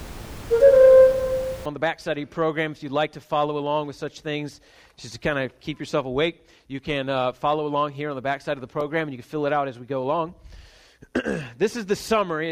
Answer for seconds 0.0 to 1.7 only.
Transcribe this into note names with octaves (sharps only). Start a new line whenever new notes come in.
A#4
C#5
C5